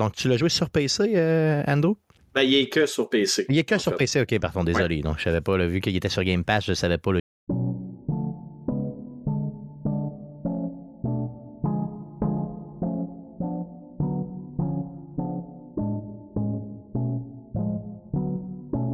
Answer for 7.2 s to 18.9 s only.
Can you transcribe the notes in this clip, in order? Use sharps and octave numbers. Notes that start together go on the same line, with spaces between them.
B2 F#3 C#4
D3 F3 A3
C#3 G#3 B3
D3 G#3 D4
D3 G#3 D4
F3 A3 C#4
B2 A3 D4
D3 F3 G#3
D3 F3 G#3
F3 A3 C#4
F3 B3 D4
D3 F#3 B3
D3 F3 A3 C#4
C#3 F3 B3 D4
A2 G#3 D4
A2 G#3 C#4
B2 A3 C#4
A2 F3 G#3
D3 F#3 B3
B2 A3 C#4